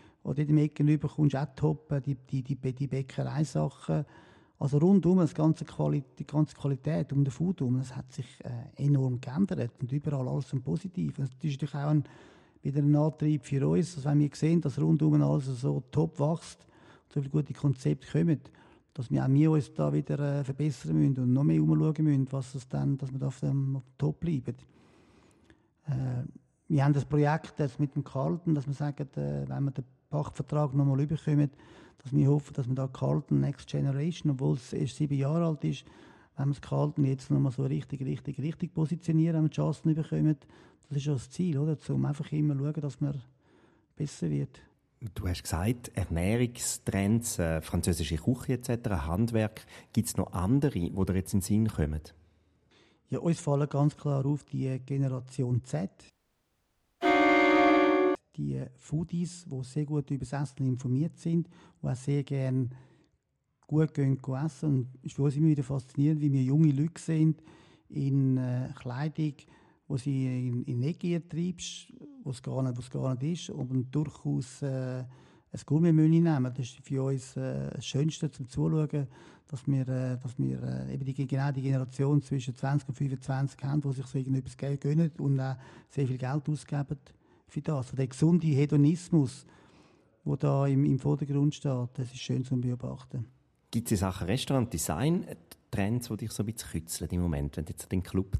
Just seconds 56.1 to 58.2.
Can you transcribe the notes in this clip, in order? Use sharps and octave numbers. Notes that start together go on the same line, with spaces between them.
D4 D#4 F#4 C#5 F5